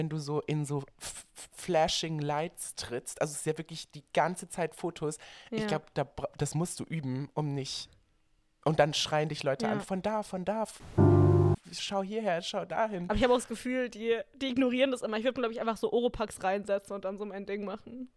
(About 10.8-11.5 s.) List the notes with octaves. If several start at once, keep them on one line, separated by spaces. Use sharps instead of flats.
D2 G2 D3 G3 D4 F4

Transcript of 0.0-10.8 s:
wenn du so in so flashing Lights trittst, also es ist ja wirklich die ganze Zeit Fotos, ich Ja. glaube, da, das musst du üben, um nicht. Und dann schreien dich Leute Ja. an, von da, von da,